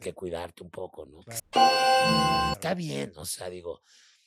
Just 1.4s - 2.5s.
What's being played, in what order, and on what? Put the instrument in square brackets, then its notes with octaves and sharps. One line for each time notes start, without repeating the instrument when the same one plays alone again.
[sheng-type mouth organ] C5 [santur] G5 [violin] F#6 E7
[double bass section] D2 E3 A3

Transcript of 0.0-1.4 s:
que cuidarte un poco, ¿no? Que Claro.